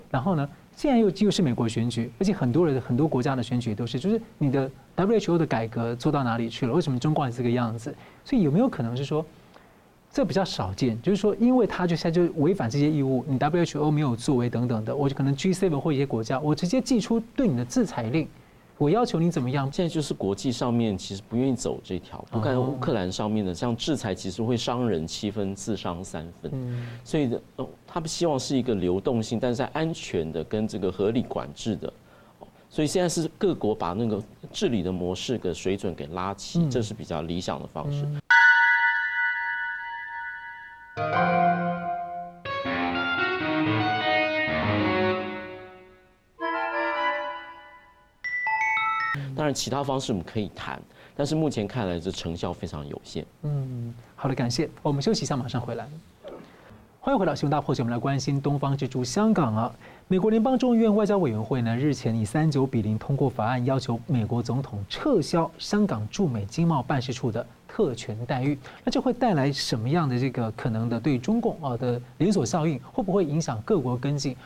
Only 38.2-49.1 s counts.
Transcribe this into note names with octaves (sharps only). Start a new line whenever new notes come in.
A#5 F#6 G#6 A6 B6
D#3 F5
F3 F#5 G5 C6
C#5
F2
F5
F#4
D#3
A2
F#5
D#4
D#2
G#2
F#3
E4 A#4 C6 G#6
G5 A5 C6 F6
E4 D5 A#5 G#6
C#4 B5 F#6
B6
A5
C#7
E6
A#6